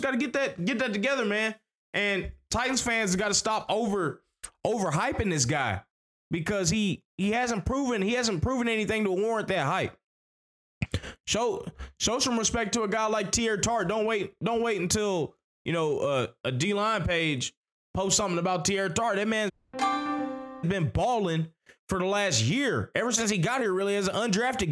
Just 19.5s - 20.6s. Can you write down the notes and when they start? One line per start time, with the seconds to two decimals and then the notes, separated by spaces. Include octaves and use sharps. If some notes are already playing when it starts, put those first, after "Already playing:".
19.73 C4
19.79 D4 C5 G5 D6
19.92 D4
20.06 D4
20.18 C4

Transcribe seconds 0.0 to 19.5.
got to get that get that together, man. And Titans fans got to stop over overhyping this guy because he he hasn't proven he hasn't proven anything to warrant that hype. Show show some respect to a guy like Teair Tart. Don't wait don't wait until you know uh, a D line page post something about Teair Tart. That man's